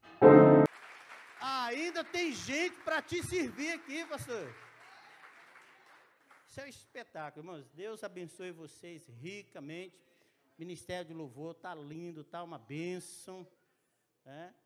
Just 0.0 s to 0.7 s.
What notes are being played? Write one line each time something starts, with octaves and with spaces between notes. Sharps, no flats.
D3 F3 A3 C4 D#4